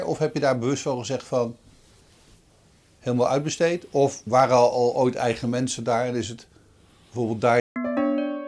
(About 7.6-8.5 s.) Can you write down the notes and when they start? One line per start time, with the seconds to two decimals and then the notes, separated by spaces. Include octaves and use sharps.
7.76 B3
7.84 D5
7.97 D4 C#5
8.18 D5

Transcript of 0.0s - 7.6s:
Of heb je daar bewust van gezegd van helemaal uitbesteed? Of waren al, al ooit eigen mensen daar en is het bijvoorbeeld daar